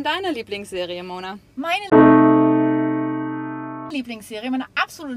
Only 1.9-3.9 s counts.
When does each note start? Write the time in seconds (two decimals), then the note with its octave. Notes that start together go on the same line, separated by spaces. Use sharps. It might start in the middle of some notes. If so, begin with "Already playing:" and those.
1.91 C3 A3 D#4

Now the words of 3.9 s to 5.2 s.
Lieblingsserie, meine absolute